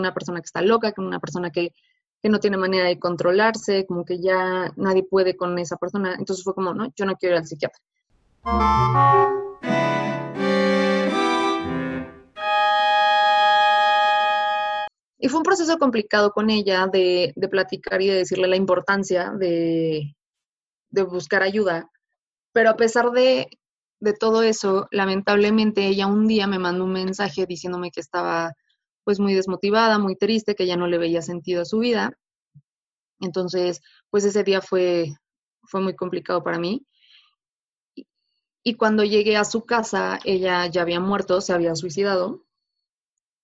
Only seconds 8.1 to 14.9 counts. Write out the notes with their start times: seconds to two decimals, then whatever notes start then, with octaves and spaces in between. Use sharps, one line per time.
8.46 C#2 A#3 C6
8.59 A4 C6 D6
8.76 B2
8.94 C#4 F#4
9.12 G4
9.64 C#3 F3 G#3 B3 D4 E4
10.36 G3 C#4 G4 C5 D5
11.09 B3 E4 G4 G5 D6
11.62 E2 C3
12.40 D#5 G#5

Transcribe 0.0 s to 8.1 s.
una persona que está loca, con una persona que, no tiene manera de controlarse, como que ya nadie puede con esa persona. Entonces fue como, no, yo no quiero ir al psiquiatra.